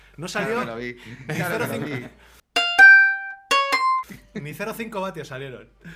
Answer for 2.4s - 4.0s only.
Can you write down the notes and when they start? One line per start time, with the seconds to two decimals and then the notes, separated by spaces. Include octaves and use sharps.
2.56 F5
2.79 G5
3.51 C#5
3.73 C6